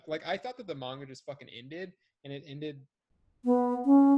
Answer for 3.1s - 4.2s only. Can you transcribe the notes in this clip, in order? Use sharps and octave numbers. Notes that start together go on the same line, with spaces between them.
B3
C#4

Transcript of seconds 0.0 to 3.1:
Like I thought that the manga just fucking ended, and it ended.